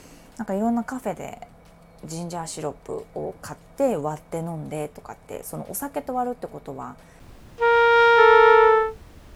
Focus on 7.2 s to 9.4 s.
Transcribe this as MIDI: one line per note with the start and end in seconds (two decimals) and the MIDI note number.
7.61 8.82 70
8.18 8.88 69